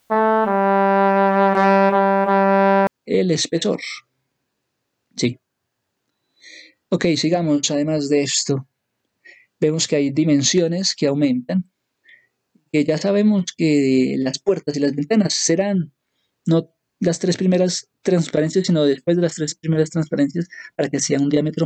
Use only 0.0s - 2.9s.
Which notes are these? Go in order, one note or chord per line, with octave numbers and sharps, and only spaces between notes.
A3
G3
G3
G3
G3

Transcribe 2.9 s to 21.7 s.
el espesor. Sí. Ok, sigamos además de esto vemos que hay dimensiones que aumentan, que ya sabemos que las puertas y las ventanas serán no las tres primeras transparencias, sino después de las tres primeras transparencias para que sea un diámetro